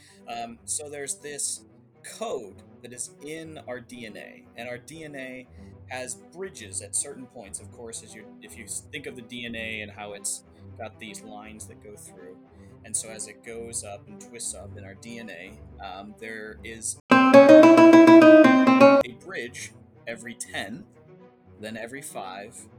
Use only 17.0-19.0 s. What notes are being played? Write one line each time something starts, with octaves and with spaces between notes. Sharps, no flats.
C4
C#4
D#4
E4
E4
E4
E4
D#4
C4
C4
C#4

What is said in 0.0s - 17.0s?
Um, so, there's this code that is in our DNA, and our DNA has bridges at certain points. Of course, as you if you think of the DNA and how it's got these lines that go through, and so as it goes up and twists up in our DNA, um, there is